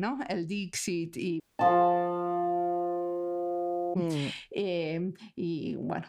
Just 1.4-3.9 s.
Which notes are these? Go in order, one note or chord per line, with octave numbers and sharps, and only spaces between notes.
F3 A5